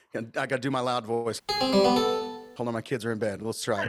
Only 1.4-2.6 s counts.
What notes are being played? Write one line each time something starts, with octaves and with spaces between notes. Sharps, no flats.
G#4
C4
G3
B3
A4